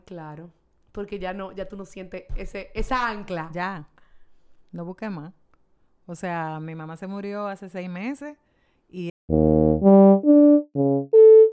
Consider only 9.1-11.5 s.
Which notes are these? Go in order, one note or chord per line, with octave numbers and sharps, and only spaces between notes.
D#2
G3
D4
C#3
A4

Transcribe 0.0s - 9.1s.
claro. Porque ya no, ya tú no sientes ese, esa ancla. Ya. No busques más. O sea, mi mamá se murió hace seis meses y